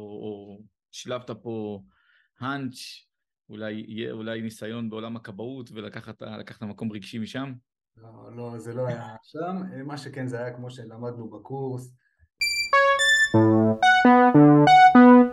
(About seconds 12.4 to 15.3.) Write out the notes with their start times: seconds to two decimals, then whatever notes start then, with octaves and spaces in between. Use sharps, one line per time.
12.41 D7
12.73 C#5
12.99 A6
13.34 A2
13.83 F#5
14.05 B3
14.34 D3
14.67 F#5
14.95 B3